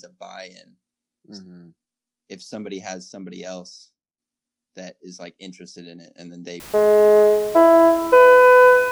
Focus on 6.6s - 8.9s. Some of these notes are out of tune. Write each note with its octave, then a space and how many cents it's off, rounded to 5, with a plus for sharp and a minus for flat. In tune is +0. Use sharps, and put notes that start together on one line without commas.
G#3 +25
E4 +10
B4 +25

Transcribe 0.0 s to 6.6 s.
a buy-in. Mm-hmm. If somebody has somebody else that is like interested in it and then they